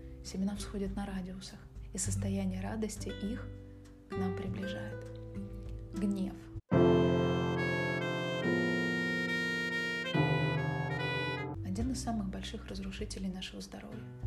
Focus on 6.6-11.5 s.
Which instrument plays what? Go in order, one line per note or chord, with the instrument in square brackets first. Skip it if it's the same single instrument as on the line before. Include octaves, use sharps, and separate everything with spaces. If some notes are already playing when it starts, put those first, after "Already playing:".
[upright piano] F1 F2 D3 F3 A3 [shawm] C5
[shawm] C#5
C5
[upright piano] A2 F3 G#3 B3 [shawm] A#4
[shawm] A#4
A#4
C5
[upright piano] F1 D#2 D3 [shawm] B4
[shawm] C#5
A#4
B4
G#4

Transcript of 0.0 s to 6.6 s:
Семена всходят на радиусах, и состояние радости их к нам приближает. Гнев–